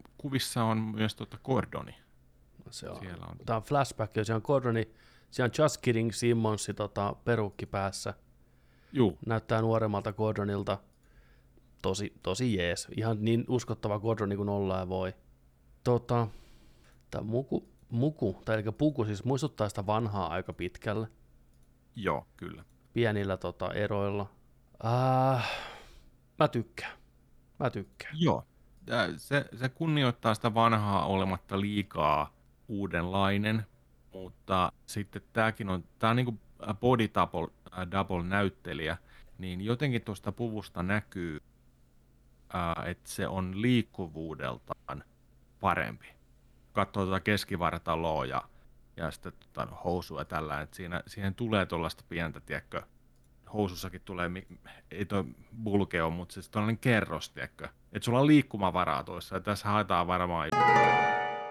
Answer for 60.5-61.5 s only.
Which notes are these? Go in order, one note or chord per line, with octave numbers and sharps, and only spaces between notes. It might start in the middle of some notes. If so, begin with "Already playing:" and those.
G#4
B4
A#4
D5
F#5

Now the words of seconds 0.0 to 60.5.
kuvissa on myös tuota Gordoni. Se on. Siellä on. Tämä on flashback, ja siellä on Gordoni, siellä on Just Kidding Simmonsi tota, perukki päässä. Juu, Näyttää nuoremmalta Gordonilta. Tosi, tosi jees. Ihan niin uskottava Gordoni kuin ollaan voi. Tota, tämä muku, muku, tai eli puku siis muistuttaa sitä vanhaa aika pitkälle. joo, kyllä. Pienillä tota, eroilla. Äh, mä tykkään. Mä tykkään. Joo. Se, se kunnioittaa sitä vanhaa olematta liikaa uudenlainen, mutta sitten tämäkin on, tämä on niin kuin body double, äh, double näyttelijä, niin jotenkin tuosta puvusta näkyy, ää, että se on liikkuvuudeltaan parempi. Katsoo tuota keskivartaloa ja, ja sitten tota housua ja tällä, että siinä, siihen tulee tuollaista pientä, tiedätkö, housussakin tulee, ei toi bulkeo, mutta siis tuollainen kerros, tiedätkö, että sulla on liikkumavaraa tuossa, ja tässä haetaan varmaan